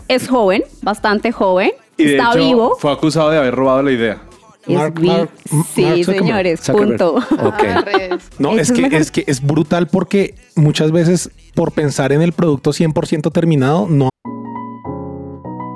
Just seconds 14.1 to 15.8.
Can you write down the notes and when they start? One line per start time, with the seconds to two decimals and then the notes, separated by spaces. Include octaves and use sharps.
14.25 A#2 G#3 C#4 B5
14.45 A#5
14.55 B5
14.84 F2 C#3 G#3 C#4 B5
15.44 B2 F#3 B3 D#4 A#5
15.60 B5